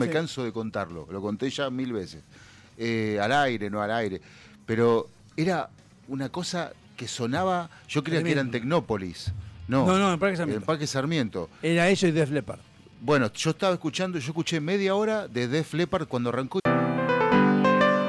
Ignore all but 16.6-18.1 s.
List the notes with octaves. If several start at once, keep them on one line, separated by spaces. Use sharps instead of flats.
C3 E3 B3 D5
C5
B4
A4
D3 G3 B3 B4
C5
D5